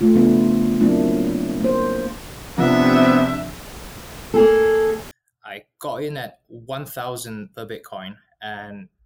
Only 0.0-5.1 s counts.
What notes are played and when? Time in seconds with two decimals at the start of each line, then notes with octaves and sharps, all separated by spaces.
0.01 A3 F4
0.15 C#3 F3 B3 D4 F4 B4
0.80 F#3 A#3 C4 D4 E4 F4
1.61 A#3 C5
2.58 C3 F3 B3 D4 E5
4.34 A#3 G#4 A4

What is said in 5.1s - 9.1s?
I got in at 1000 per Bitcoin and